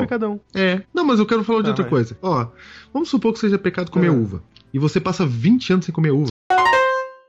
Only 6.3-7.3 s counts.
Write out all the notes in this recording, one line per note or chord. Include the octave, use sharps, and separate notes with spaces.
F#4
C6
A#5
C5